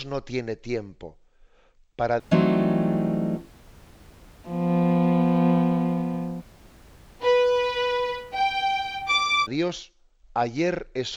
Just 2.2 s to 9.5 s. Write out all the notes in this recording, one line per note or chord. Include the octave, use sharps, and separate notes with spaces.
E3 F#3 G3 A3 C4 D#4
F3 B3
B4
G5
D6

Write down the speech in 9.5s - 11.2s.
Dios, ayer es